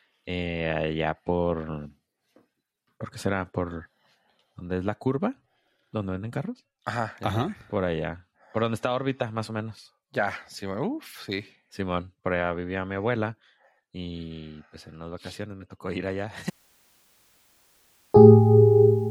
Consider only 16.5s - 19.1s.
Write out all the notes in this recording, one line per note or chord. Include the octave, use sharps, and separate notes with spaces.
A2 G4 G#4